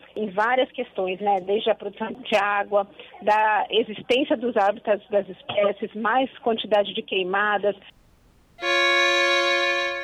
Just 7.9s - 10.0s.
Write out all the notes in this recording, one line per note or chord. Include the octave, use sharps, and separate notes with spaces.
F4 C#5